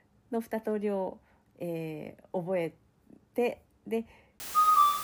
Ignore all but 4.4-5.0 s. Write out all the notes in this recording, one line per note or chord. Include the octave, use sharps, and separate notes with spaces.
D#6
D6